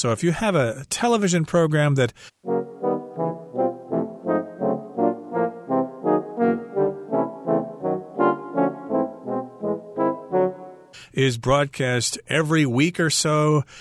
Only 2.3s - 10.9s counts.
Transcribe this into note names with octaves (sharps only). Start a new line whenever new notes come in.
C#3 F#3 A#3
D#3 G3 B3
D#2 C#3 E3
B2 G3 C4 F4
F2 C3 E3 A3
G#2 F3 A3 C4 D#4
D2 C#3 F#3 A3 C4
A#2 F#3 A#3 D4 F4
A2 F3 A#3
C3 E3 G#3 C4
D#3 F#3 A#3 D#4 G#4
E2 C#3 F#3 A#3
D#2 D3 G3
C3 E3 A3 C#4 E4
E2 C#3 E3 A3 C4
F#2 D#3 F#3
D3 G3 A#3 C#4 F4
D3 F3 A3 C#4 F#4
G#2 E3 A3 C4 E4
B2 G#3 C4
A2 E3 G#3
G#2 D#3 G#3 C4 E4
F2 D3 F#3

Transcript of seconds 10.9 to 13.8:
is broadcast every week or so,